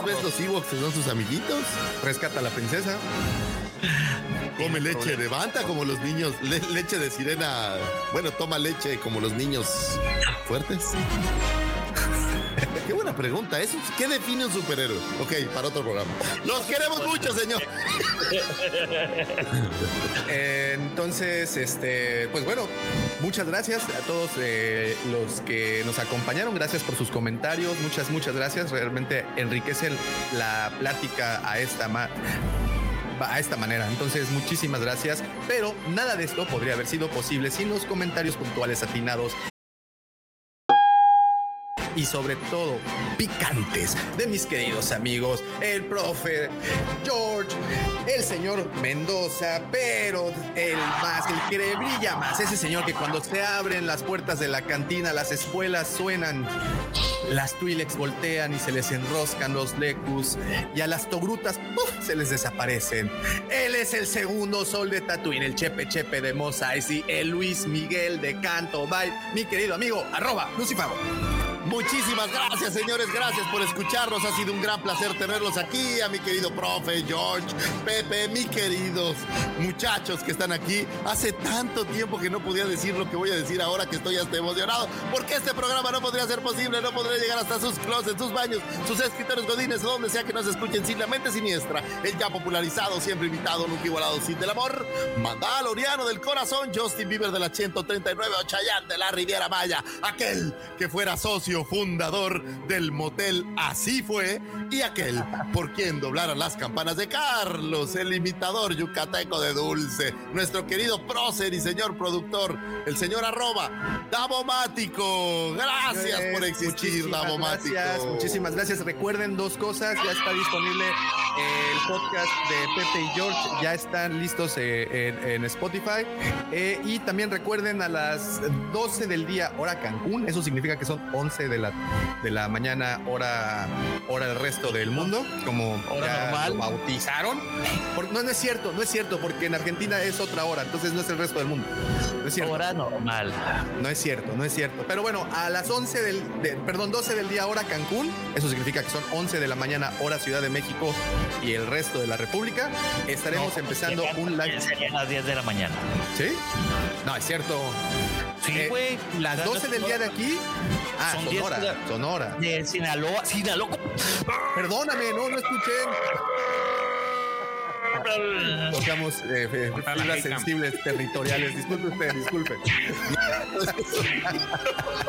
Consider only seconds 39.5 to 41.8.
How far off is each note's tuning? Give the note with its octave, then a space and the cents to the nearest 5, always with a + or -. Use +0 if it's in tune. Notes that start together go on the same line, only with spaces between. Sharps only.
G#5 -35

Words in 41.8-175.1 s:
y sobre todo picantes de mis queridos amigos, el profe George, el señor Mendoza, pero el más, el que brilla más, ese señor que cuando se abren las puertas de la cantina, las espuelas suenan. Las Twi'leks voltean y se les enroscan los Lecus y a las Togrutas se les desaparecen. Él es el segundo sol de El Chepe Chepe de Mos Eisley, el Luis Miguel de Canto Bye, mi querido amigo, arroba Lucifago. Muchísimas gracias, señores. Gracias por escucharnos. Ha sido un gran placer tenerlos aquí. A mi querido profe, George, Pepe, mis queridos muchachos que están aquí. Hace tanto tiempo que no podía decir lo que voy a decir ahora que estoy hasta emocionado. Porque este programa no podría ser posible. No podría llegar hasta sus closets, sus baños, sus escritorios godines, o donde sea que nos escuchen sin la mente siniestra. El ya popularizado, siempre invitado, nunca igualado, sin del amor. Mandaloriano del corazón, Justin Bieber de la 139 o Chayanne de la Riviera Maya. Aquel que fuera socio fundador del motel Así fue. Y aquel por quien doblaron las campanas de Carlos, el imitador yucateco de Dulce. Nuestro querido prócer y señor productor, el señor arroba, Davomático. Gracias por existir, Muchísimas Davomático. gracias, muchísimas gracias. Recuerden dos cosas, ya está disponible el podcast de Pepe y George, ya están listos eh, en, en Spotify. Eh, y también recuerden a las 12 del día, hora Cancún, eso significa que son 11 de la, de la mañana, hora, hora del resto del mundo, como Hora normal. lo bautizaron. Por- no, no es cierto, no es cierto, porque en Argentina es otra hora, entonces no es el resto del mundo. No es cierto. Hora normal. No es cierto, no es cierto. Pero bueno, a las 11 del, de- perdón, 12 del día hora Cancún, eso significa que son 11 de la mañana hora Ciudad de México y el resto de la República, estaremos No, empezando un live. Serían las 10 de la mañana. ¿Sí? No, es cierto. Sí, Eh, las 12 del día de aquí. Ah, Son 10 Sonora, Sonora. De Sinaloa. Sinaloa. Perdóname, no, no escuché. Tocamos eh, eh, fibras sensibles territoriales. Disculpe usted, disculpe.